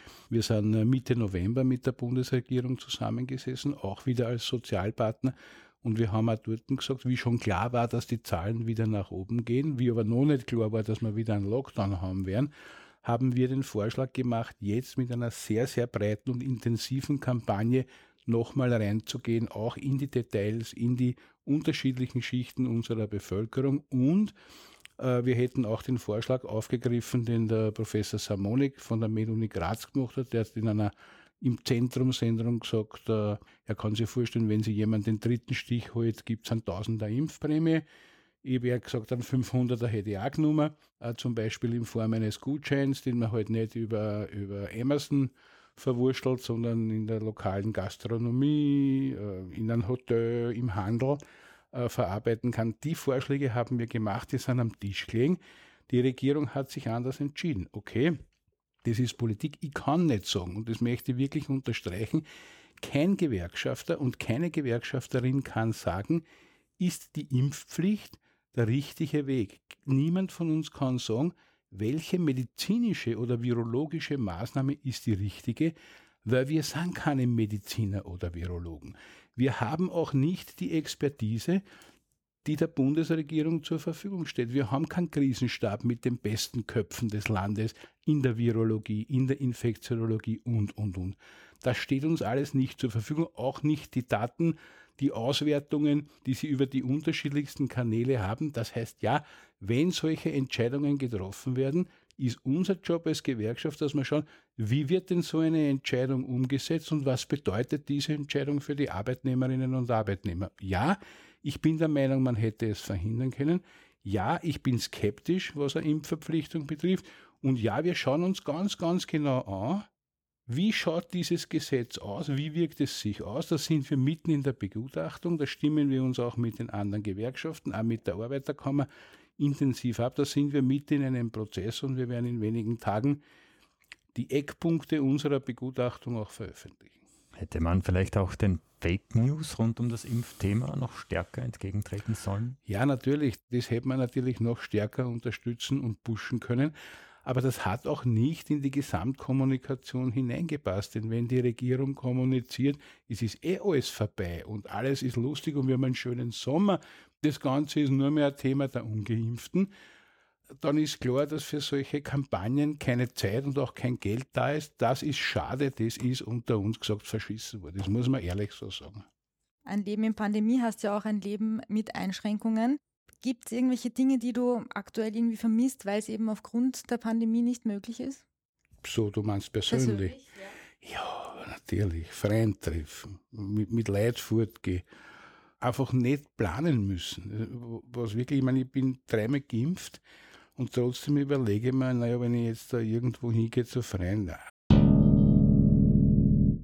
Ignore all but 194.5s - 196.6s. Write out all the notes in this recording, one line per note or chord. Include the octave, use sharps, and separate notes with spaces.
D#1 C#2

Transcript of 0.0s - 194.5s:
Wir sind äh, Mitte November mit der Bundesregierung zusammengesessen, auch wieder als Sozialpartner. Und wir haben auch dort gesagt, wie schon klar war, dass die Zahlen wieder nach oben gehen, wie aber noch nicht klar war, dass wir wieder einen Lockdown haben werden, haben wir den Vorschlag gemacht, jetzt mit einer sehr, sehr breiten und intensiven Kampagne nochmal reinzugehen, auch in die Details, in die unterschiedlichen Schichten unserer Bevölkerung und äh, wir hätten auch den Vorschlag aufgegriffen, den der Professor Samonik von der MedUni Graz gemacht hat. Der hat in einer im Zentrumsendung gesagt, äh, er kann sich vorstellen, wenn sich jemand den dritten Stich holt, gibt es einen Tausender Impfprämie. Ich ja gesagt, einen 500er hätte ich auch genommen, äh, zum Beispiel in Form eines Gutscheins, den man halt nicht über, über Amazon verwurstelt, sondern in der lokalen Gastronomie, äh, in einem Hotel, im Handel äh, verarbeiten kann. Die Vorschläge haben wir gemacht, die sind am Tisch gelegen. Die Regierung hat sich anders entschieden. Okay, das ist Politik. Ich kann nicht sagen, und das möchte ich wirklich unterstreichen, kein Gewerkschafter und keine Gewerkschafterin kann sagen, ist die Impfpflicht der richtige Weg. Niemand von uns kann sagen, welche medizinische oder virologische Maßnahme ist die richtige, weil wir sind keine Mediziner oder Virologen. Wir haben auch nicht die Expertise, die der Bundesregierung zur Verfügung steht. Wir haben keinen Krisenstab mit den besten Köpfen des Landes in der Virologie, in der Infektiologie und, und, und. Das steht uns alles nicht zur Verfügung, auch nicht die Daten, die Auswertungen, die sie über die unterschiedlichsten Kanäle haben. Das heißt, ja, wenn solche Entscheidungen getroffen werden, ist unser Job als Gewerkschaft, dass wir schauen, wie wird denn so eine Entscheidung umgesetzt und was bedeutet diese Entscheidung für die Arbeitnehmerinnen und Arbeitnehmer. Ja, ich bin der Meinung, man hätte es verhindern können. Ja, ich bin skeptisch, was eine Impfverpflichtung betrifft. Und ja, wir schauen uns ganz, ganz genau an, wie schaut dieses Gesetz aus? Wie wirkt es sich aus? Da sind wir mitten in der Begutachtung. Da stimmen wir uns auch mit den anderen Gewerkschaften, auch mit der Arbeiterkammer intensiv ab. Da sind wir mitten in einem Prozess und wir werden in wenigen Tagen die Eckpunkte unserer Begutachtung auch veröffentlichen. Hätte man vielleicht auch den Fake News rund um das Impfthema noch stärker entgegentreten sollen? Ja, natürlich. Das hätte man natürlich noch stärker unterstützen und pushen können. Aber das hat auch nicht in die Gesamtkommunikation hineingepasst. Denn wenn die Regierung kommuniziert, es ist eh alles vorbei und alles ist lustig und wir haben einen schönen Sommer, das Ganze ist nur mehr ein Thema der Ungeimpften, dann ist klar, dass für solche Kampagnen keine Zeit und auch kein Geld da ist. Das ist schade, das ist unter uns gesagt verschissen worden. Das muss man ehrlich so sagen. Ein Leben in Pandemie heißt ja auch ein Leben mit Einschränkungen. Gibt es irgendwelche Dinge, die du aktuell irgendwie vermisst, weil es eben aufgrund der Pandemie nicht möglich ist? So, du meinst persönlich? persönlich ja. ja. natürlich. Freien treffen, mit, mit Leid fortgehen. Einfach nicht planen müssen. Was wirklich, ich meine, ich bin dreimal geimpft und trotzdem überlege ich mir, naja, wenn ich jetzt da irgendwo hingehe zu Freien, na,